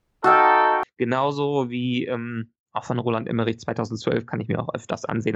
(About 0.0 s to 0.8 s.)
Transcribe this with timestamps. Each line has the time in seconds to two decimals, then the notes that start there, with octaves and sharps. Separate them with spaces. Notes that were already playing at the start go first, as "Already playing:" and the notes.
0.24 D#4 F#4 A4 F5 G5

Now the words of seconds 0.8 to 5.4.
Genauso wie ähm, auch von Roland Emmerich 2012 kann ich mir auch öfters ansehen.